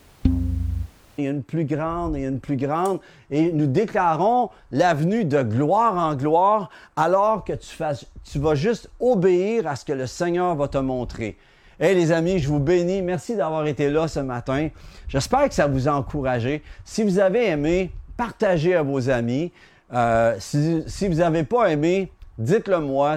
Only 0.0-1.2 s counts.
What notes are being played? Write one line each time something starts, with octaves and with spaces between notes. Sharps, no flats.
B1 F2 C4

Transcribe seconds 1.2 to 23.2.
et une plus grande et une plus grande. Et nous déclarons l'avenue de gloire en gloire alors que tu, fasses, tu vas juste obéir à ce que le Seigneur va te montrer. Hey les amis, je vous bénis. Merci d'avoir été là ce matin. J'espère que ça vous a encouragé. Si vous avez aimé, partagez à vos amis. Euh, si, vous n'avez pas aimé, dites-le moi.